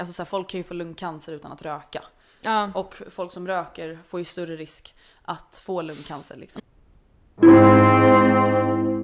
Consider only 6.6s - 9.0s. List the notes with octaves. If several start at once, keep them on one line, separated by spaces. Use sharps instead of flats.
G#2 C4 E4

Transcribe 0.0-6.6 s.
Alltså så här, folk kan ju få lungcancer utan att röka. Ja. Och folk som röker får ju större risk att få lungcancer liksom.